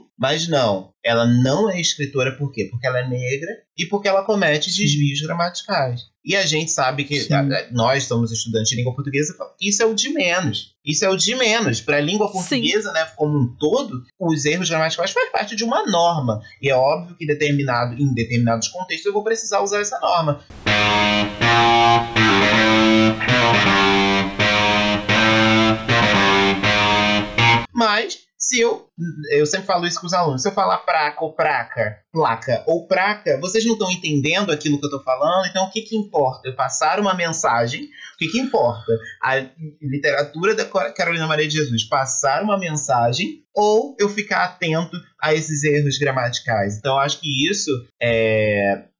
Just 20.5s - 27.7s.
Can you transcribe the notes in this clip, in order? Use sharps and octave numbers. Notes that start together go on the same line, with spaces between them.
G#2
A#2
A2
G2
G#2
A2
B2
A#2
G#2
G2
G#2
G#2
A2
A#2
G#2
G2
G#2
A#2